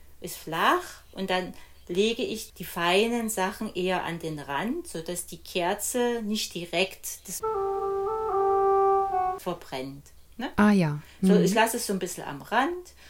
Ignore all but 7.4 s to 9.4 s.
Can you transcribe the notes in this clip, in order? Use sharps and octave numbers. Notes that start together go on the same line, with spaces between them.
A4
G4
G4
A4
F#4
G4
F#4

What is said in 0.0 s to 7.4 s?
ist flach und dann lege ich die feinen Sachen eher an den Rand, sodass die Kerze nicht direkt das